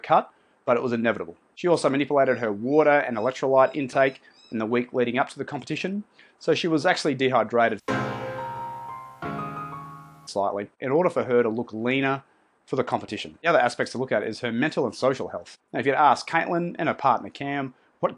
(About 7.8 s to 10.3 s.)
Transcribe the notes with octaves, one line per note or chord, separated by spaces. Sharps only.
C2 A#2 G#3 C4 C5
A#4
C5
A#5
A#5
C6
D#2 C#3 G#3 C#6
D#6
D#6
C#6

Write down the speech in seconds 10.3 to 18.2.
slightly in order for her to look leaner for the competition. The other aspects to look at is her mental and social health. Now, if you'd ask Caitlin and her partner Cam what